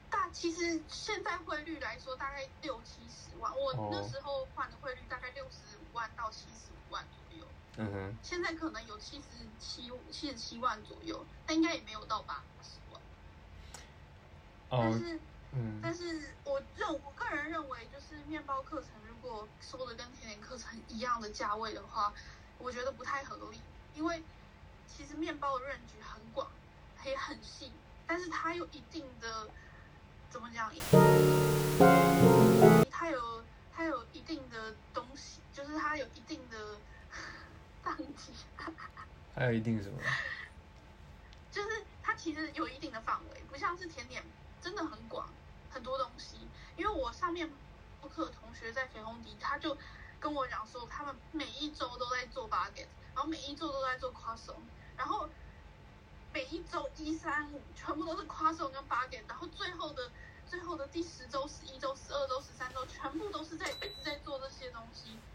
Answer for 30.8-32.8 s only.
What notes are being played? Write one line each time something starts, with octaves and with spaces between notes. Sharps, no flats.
D3 F#3 A4 A#4 D#5
F3 C#4 G#4 C5 F5 F#5
C3 F#3 A4 A#4
A3
E3 A3 F#4 G#4 E5 F#5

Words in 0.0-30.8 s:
大其实现在汇率来说大概六七十万，我哦。那时候换的汇率大概六十五万到七十五万左右，嗯哼，现在可能有七十七七十七万左右，但应该也没有到八十万。但哦，是嗯，但是我认我个人认为，就是面包课程如果收的跟甜点课程一样的价位的话，我觉得不太合理，因为 其实面包的 range 很广，也很细，但是它有一定的怎么讲？